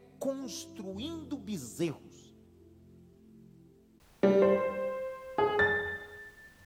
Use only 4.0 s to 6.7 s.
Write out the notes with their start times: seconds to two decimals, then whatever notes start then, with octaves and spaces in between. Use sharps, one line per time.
4.23 G3
4.42 C5
5.38 G#4
5.59 A6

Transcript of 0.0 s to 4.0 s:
construindo bezerros.